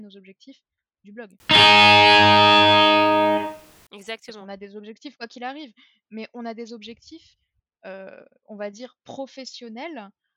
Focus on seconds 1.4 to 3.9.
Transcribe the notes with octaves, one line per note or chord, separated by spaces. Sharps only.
D#4 G#4